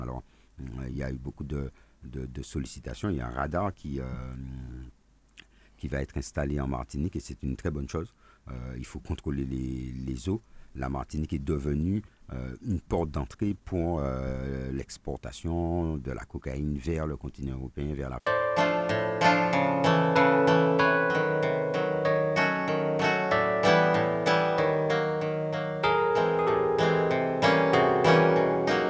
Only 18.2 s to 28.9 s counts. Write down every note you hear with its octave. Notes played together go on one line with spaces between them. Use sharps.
A2 C5 D5
F3 A3 D4 F4
A2
F3 A3 D4 F4
C#3
E3 A3
C#3 A4 B4
E3 A3
C3 B4 C#5
D#3 F#3
C3
D#3 F#3
D#3 C#5 D#5
F#3 A3 C#4 F#4
D#3
F#3 A3 C#4 F#4
A2 D5 E5
E3 G3 B3 E4
A2
E3 G3 B3 E4
D#3 C#5 D#5
F#3 A#3
D#3
F#3 A#3
A2 G#4 A#4
E3 G#3 C4
G#4
A2 G4 A4
E3 G#3 C4
C3
E3 G3 A#3 C#4
C3 F#4 G#4
E3 G3 A#3 C#4
B2
F#3 A#3 D#4